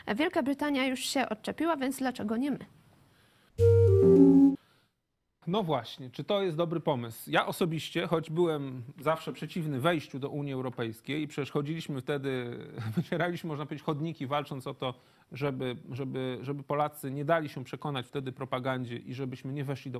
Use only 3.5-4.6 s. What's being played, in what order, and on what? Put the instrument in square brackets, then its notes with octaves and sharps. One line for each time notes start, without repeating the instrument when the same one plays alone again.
[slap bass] G2 [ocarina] A#4
[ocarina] G4
[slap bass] F3 C4
[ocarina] C#4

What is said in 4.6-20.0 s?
No właśnie, czy to jest dobry pomysł? Ja osobiście, choć byłem zawsze przeciwny wejściu do Unii Europejskiej i przecież chodziliśmy wtedy, wycieraliśmy, można powiedzieć, chodniki, walcząc o to, żeby, żeby, żeby Polacy nie dali się przekonać wtedy propagandzie i żebyśmy nie weszli do